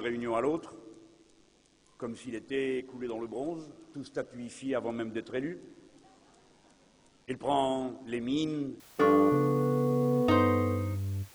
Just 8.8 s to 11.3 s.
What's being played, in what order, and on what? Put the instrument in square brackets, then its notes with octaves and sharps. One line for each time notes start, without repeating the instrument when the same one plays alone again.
[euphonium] G2 [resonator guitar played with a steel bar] F3 D4 [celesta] A4 C#6
[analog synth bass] C#3 [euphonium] B3
[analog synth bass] G2 [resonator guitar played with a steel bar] D#4 C5